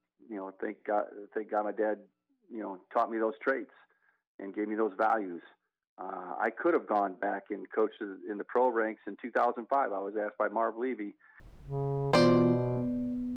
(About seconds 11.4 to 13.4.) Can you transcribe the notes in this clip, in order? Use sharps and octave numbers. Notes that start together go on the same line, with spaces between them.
C#3
B2 E3 B3 F4 C5 D5
B3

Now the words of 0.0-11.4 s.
you know, thank God, thank God, my dad, you know, taught me those traits and gave me those values. Uh, I could have gone back and coached in the pro ranks in 2005. I was asked by Marv Levy